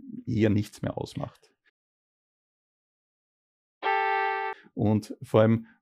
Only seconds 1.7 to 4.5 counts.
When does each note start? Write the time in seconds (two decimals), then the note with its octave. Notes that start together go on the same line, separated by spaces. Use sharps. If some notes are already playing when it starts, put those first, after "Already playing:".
3.82 G4 A4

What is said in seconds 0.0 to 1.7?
eher nichts mehr ausmacht.